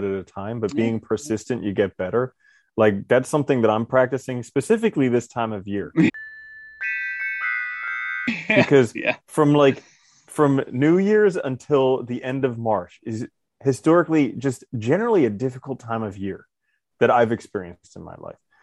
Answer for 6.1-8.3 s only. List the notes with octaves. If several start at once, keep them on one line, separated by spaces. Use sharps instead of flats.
A6
G6 A6 B6 C#7 D#7 E7
G6 C#7
D#6 E6 F#6 B6 C7
F6 G6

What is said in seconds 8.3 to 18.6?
Because yeah. from like from new year's until the end of march is historically just generally a difficult time of year that i've experienced in my life